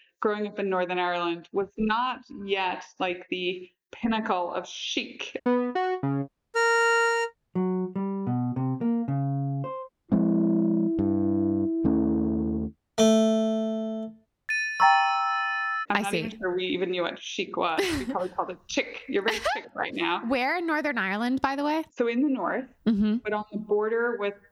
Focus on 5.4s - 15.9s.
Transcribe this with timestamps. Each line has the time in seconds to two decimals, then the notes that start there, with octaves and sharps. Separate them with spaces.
5.46 B3
5.75 F#4
6.03 C#3
6.55 A#4 F6
7.55 F#3
7.96 G3
8.27 B2
8.56 C3
8.81 A#3
9.08 C#3
9.64 C5
10.12 F3 G#3 C4 E4
10.99 G2
11.84 D#2 A3 C#4
12.98 A3
14.49 A6 D#7
14.80 G5 A#5 C#6 E6 A6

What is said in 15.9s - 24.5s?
I'm I not see. even sure we even knew what chic was. We probably called it chic. You're very chic right now. Where in Northern Ireland, by the way? So in the north, mm-hmm. but on the border with